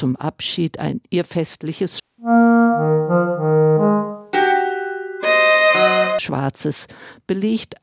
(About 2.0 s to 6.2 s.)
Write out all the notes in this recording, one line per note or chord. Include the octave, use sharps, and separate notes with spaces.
A#3
D#3
F3
D#3
G#3
F#4 G4
C5 D#5
F#3